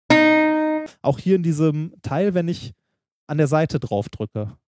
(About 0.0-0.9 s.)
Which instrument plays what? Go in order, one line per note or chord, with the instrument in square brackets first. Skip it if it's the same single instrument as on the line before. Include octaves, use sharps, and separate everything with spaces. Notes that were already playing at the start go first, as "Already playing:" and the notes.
[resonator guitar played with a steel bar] D#4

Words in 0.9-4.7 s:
auch hier in diesem Teil, wenn ich an der Seite drauf drücke.